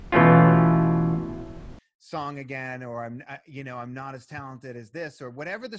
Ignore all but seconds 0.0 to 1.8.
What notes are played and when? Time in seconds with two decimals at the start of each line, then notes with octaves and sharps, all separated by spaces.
0.12 B2 E3 A3 C#4 F4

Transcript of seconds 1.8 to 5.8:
song again or i'm you know i'm not as talented as this or whatever the